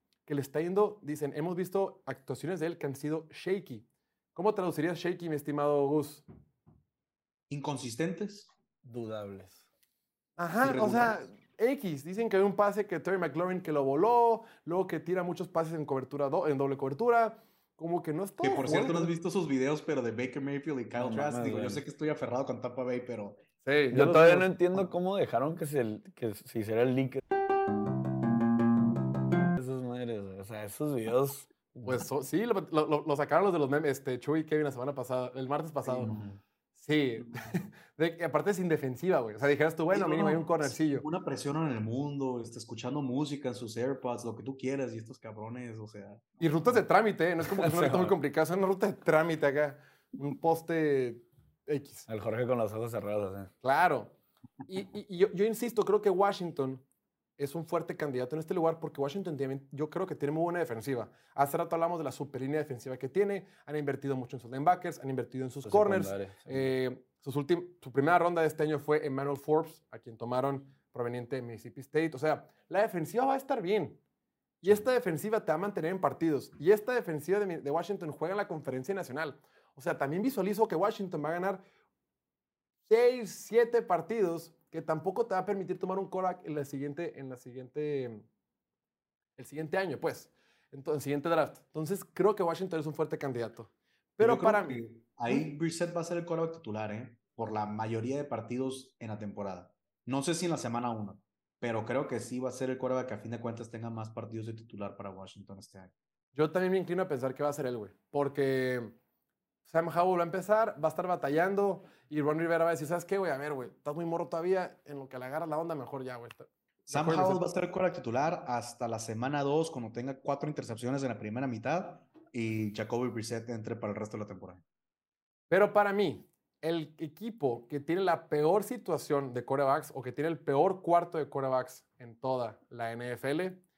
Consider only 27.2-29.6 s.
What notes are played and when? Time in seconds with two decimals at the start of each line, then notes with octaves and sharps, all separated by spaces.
27.31 G4
27.50 G4
27.68 G#2
27.86 C2
28.05 C2
28.23 A#2
28.41 A#2
28.59 A#2
28.77 C2
28.96 C2
29.14 C2
29.32 F3